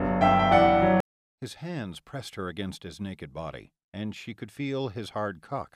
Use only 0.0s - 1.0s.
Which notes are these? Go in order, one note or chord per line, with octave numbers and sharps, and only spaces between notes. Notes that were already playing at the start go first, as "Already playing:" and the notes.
Already playing: G1 F#3
G2 E5 G5
G5
E3 D5 F#5
F#3